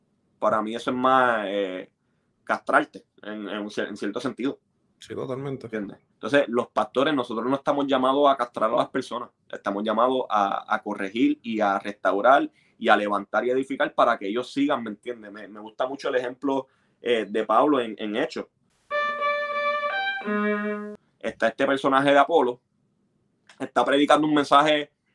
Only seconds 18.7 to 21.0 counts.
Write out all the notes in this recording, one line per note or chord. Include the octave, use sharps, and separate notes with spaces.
D5
D5
D5
G5
G#3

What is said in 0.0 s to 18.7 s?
Para mí eso es más eh, castrarte en, en, cierto sentido. Sí, totalmente. Entonces, los pastores, nosotros no estamos llamados a castrar a las personas, estamos llamados a, a corregir y a restaurar y a levantar y edificar para que ellos sigan, ¿me entiendes? Me, me, gusta mucho el ejemplo eh, de Pablo en, en Hechos.